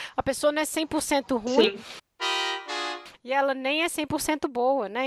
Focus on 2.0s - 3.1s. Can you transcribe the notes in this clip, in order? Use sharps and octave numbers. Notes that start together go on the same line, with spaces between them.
F4 G4 A#4 D#5 B5
D4 F4 F#4 G#4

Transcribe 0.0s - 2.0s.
a pessoa não é 100% ruim Sim.